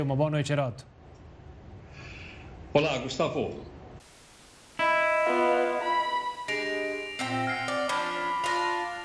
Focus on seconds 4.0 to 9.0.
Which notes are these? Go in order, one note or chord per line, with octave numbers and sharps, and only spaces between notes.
E4 D#5
B3 F4
B5
G#3 D4 G4 G#4 A#6 D7 F7
A#2 C4 E5 G5
F#5 G#5 F6 C7
C4 D5 F#5
F3 C#4 D4 B5
D4 F4 A#6 F7